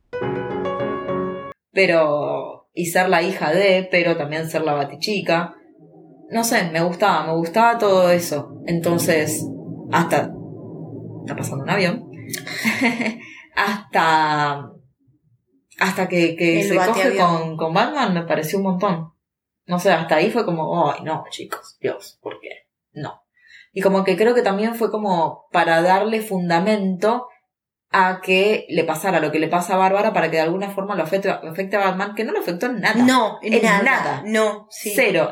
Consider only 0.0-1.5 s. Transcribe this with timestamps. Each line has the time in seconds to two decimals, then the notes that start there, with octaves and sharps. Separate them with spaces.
0.13 B4
0.21 C#2 C#3 F#3 G#4
0.35 B4
0.50 F#2 F#3 G#4
0.65 C#5
0.79 C#2 B2 G#3 C#5
1.07 F#2 C#3 F#3 C#5